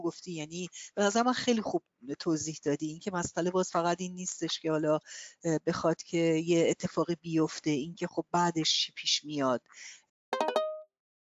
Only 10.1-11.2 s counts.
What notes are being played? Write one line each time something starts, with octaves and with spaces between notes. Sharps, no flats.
C5
D#4
B4
D#5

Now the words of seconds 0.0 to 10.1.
گفتی. یعنی به نظر من خیلی خوب توضیح دادی. این که مسئله باز فقط این نیستش که حالا بخواد که یه اتفاقی بیفته اینکه خب بعدش چی پیش میاد.